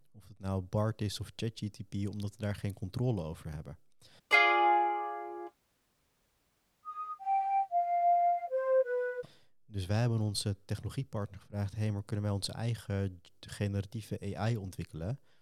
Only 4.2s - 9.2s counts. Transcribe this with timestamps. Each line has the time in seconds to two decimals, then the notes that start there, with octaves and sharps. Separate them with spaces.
4.31 F4 G#4 D5
6.86 D#6
7.21 G5
7.71 F5
8.51 C5
8.84 B4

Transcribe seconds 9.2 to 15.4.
Dus wij hebben onze technologiepartner gevraagd, hey, maar kunnen wij onze eigen generatieve AI ontwikkelen